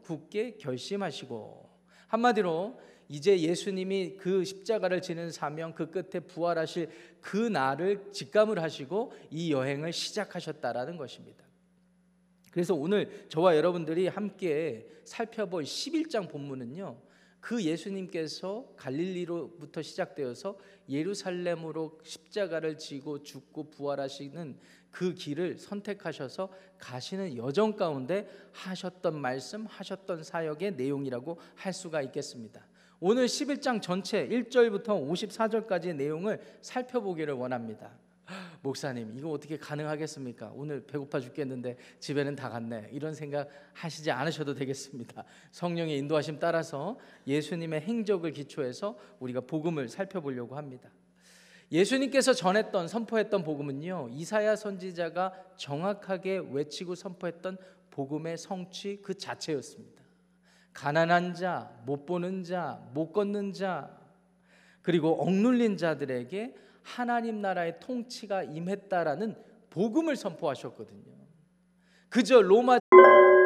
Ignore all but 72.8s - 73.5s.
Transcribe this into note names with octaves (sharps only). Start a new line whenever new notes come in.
F#4
C#5
D5